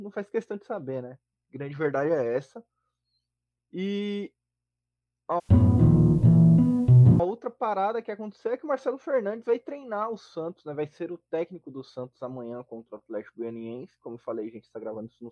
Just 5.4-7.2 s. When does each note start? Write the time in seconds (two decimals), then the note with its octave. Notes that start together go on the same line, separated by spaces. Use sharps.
5.50 F#2 A2 C3 B3
5.78 D1 A#2 D#3 F3
6.23 A#2 E3
6.58 B3
6.88 B2
7.05 G2 A#2 F3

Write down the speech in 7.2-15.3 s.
outra parada que aconteceu é que o Marcelo Fernandes vai treinar o Santos, né? Vai ser o técnico do Santos amanhã contra o Atlético Goianiense. Como eu falei, a gente está gravando isso no